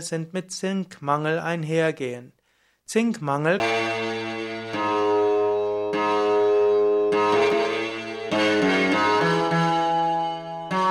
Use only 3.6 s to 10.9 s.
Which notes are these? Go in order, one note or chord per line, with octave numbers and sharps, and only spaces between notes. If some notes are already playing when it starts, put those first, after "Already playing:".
Already playing: A2
G#2
G#2
G#2
A2
A2
G#2
F#2
G#2
E3
E3
F#3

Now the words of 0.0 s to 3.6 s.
sind mit Zinkmangel einhergehen. Zinkmangel